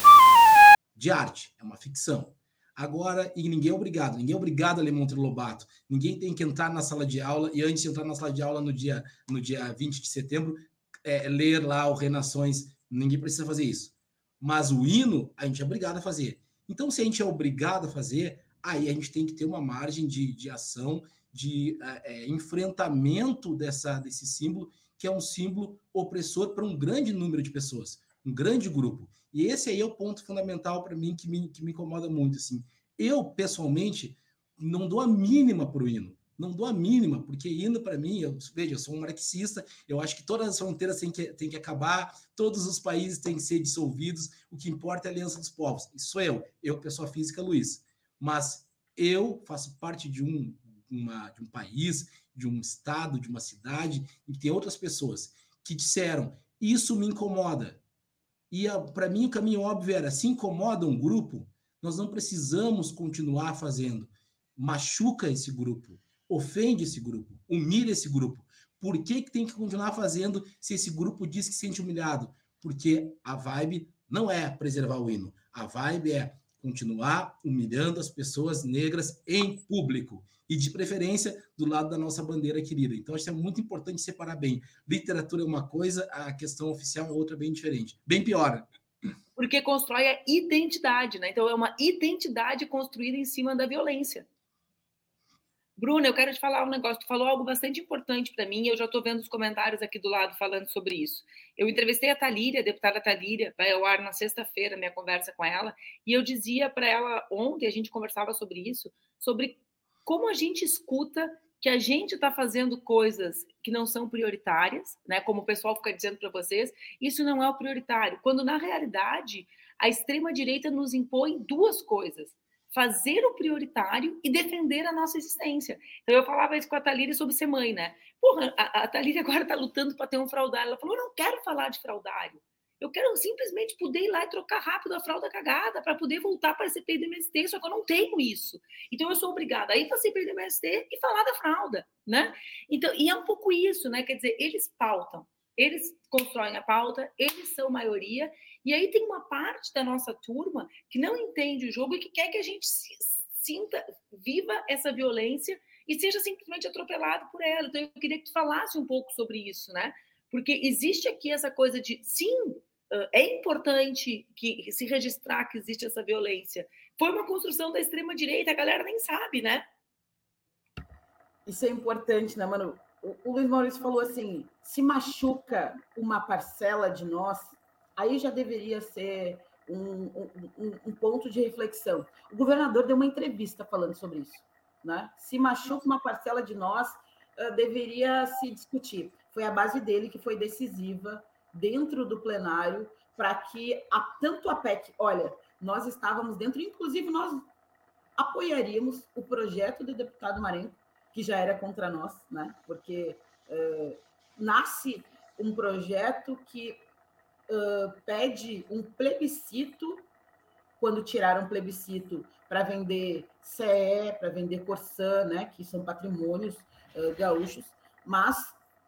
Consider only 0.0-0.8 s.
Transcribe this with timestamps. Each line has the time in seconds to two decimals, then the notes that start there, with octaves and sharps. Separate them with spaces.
0.05 D6
0.19 C6
0.35 A#5
0.45 A5
0.55 G#5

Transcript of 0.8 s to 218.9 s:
de arte, é uma ficção. Agora, e ninguém é obrigado, ninguém é obrigado a ler Monteiro Lobato. Ninguém tem que entrar na sala de aula e antes de entrar na sala de aula no dia, no dia 20 de setembro, é, ler lá o Renações. Ninguém precisa fazer isso. Mas o hino, a gente é obrigado a fazer. Então, se a gente é obrigado a fazer, aí a gente tem que ter uma margem de, de ação de é, enfrentamento dessa, desse símbolo, que é um símbolo opressor para um grande número de pessoas, um grande grupo. E esse aí é o ponto fundamental para mim que me, que me incomoda muito. Assim. Eu, pessoalmente, não dou a mínima para o hino. Não dou a mínima, porque hino para mim, eu, veja, eu sou um marxista, eu acho que todas as fronteiras têm que, têm que acabar, todos os países têm que ser dissolvidos, o que importa é a aliança dos povos. Isso sou eu, eu, pessoa física, Luiz. Mas eu faço parte de um uma, de um país, de um estado, de uma cidade, e tem outras pessoas que disseram: Isso me incomoda. E para mim o caminho óbvio era: se incomoda um grupo, Nós não precisamos continuar fazendo. Machuca esse grupo, ofende esse grupo, humilha esse grupo. Por que, que tem que continuar fazendo se esse grupo diz que se sente humilhado? Porque a vibe não é preservar o hino. A vibe é continuar humilhando as pessoas negras em público e de preferência do lado da nossa bandeira querida. Então acho que é muito importante separar bem. Literatura é uma coisa, a questão oficial é outra bem diferente, bem pior. Porque constrói a identidade, né? Então é uma identidade construída em cima da violência. Bruna, eu quero te falar um negócio. Tu falou algo bastante importante para mim. Eu já estou vendo os comentários aqui do lado falando sobre isso. Eu entrevistei a Talíria, a deputada Talíria, vai ao ar na sexta-feira, minha conversa com ela, e eu dizia para ela ontem, a gente conversava sobre isso, sobre como a gente escuta que a gente está fazendo coisas que não são prioritárias, né? Como o pessoal fica dizendo para vocês, isso não é o prioritário. Quando na realidade a extrema direita nos impõe duas coisas: fazer o prioritário e defender a nossa existência. Então, eu falava isso com a Thalíria sobre ser mãe, né? Porra, a, a Thalíria agora está lutando para ter um fraudário. Ela falou: eu não quero falar de fraudário. Eu quero simplesmente poder ir lá e trocar rápido a fralda cagada para poder voltar para a CPI do MST, só que eu não tenho isso. Então eu sou obrigada a ir para a do MST e falar da fralda, né? Então, e é um pouco isso, né? Quer dizer, eles pautam eles constroem a pauta, eles são maioria, e aí tem uma parte da nossa turma que não entende o jogo e que quer que a gente sinta, viva essa violência e seja simplesmente atropelado por ela. Então, eu queria que tu falasse um pouco sobre isso, né? Porque existe aqui essa coisa de, sim, é importante que se registrar que existe essa violência. Foi uma construção da extrema-direita, a galera nem sabe, né? Isso é importante, né, Manu? O Luiz Maurício falou assim: se machuca uma parcela de nós, aí já deveria ser um, um, um, ponto de reflexão. O governador deu uma entrevista falando sobre isso. Né? Se machuca uma parcela de nós, uh, deveria se discutir. Foi a base dele que foi decisiva dentro do plenário para que a, tanto a PEC, olha, nós estávamos dentro, inclusive nós apoiaríamos o projeto do deputado Marenco que já era contra nós, né? porque uh, nasce um projeto que uh, pede um plebiscito, quando tiraram plebiscito para vender CE, para vender Corsã, né? que são patrimônios uh, gaúchos, mas